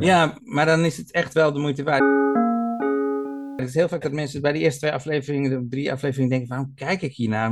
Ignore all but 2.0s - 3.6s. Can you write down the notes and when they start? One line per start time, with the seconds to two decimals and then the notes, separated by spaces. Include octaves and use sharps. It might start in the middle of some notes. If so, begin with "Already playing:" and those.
Already playing: C#4 G#4
2.35 A#3
2.80 C#4 G#4
3.25 C#4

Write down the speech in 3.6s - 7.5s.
Het is heel vaak dat mensen bij de eerste twee afleveringen, de drie afleveringen denken van, kijk ik hiernaar?